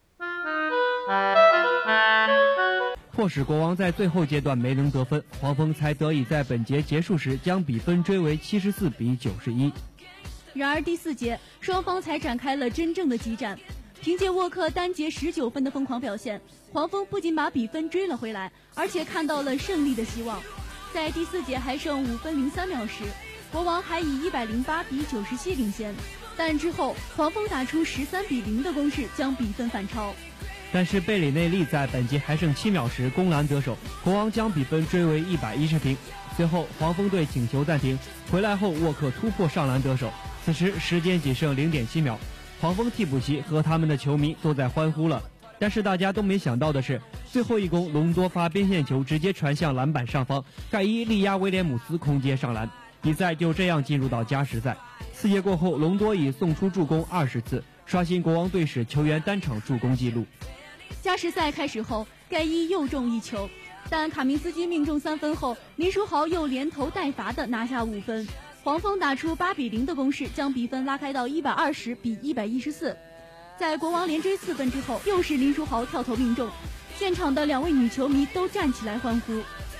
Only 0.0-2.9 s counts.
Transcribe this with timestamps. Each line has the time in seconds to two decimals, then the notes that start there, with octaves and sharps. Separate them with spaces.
0.21 F4
0.45 D#4
0.71 B4
1.09 G3
1.35 E5
1.52 F4
1.64 B4
1.87 A3
2.28 C#5
2.58 F#4
2.80 B4